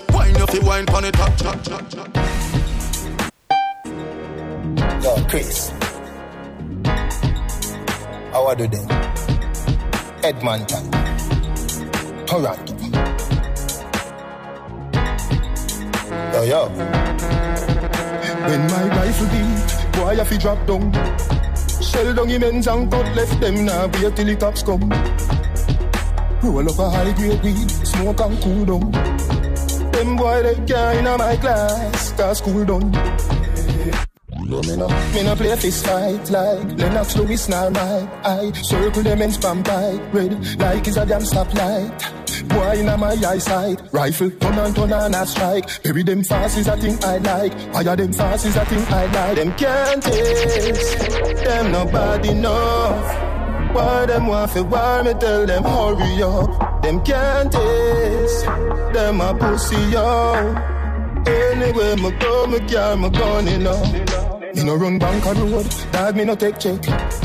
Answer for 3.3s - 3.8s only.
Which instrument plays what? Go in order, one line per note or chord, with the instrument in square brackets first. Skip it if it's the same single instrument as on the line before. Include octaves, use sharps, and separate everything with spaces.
[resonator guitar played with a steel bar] G5